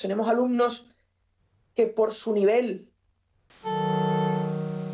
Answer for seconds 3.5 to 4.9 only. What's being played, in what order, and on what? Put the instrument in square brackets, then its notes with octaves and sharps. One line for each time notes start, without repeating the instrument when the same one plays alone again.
[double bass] D#3 F#3 [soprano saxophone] A4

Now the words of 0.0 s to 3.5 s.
Tenemos alumnos que por su nivel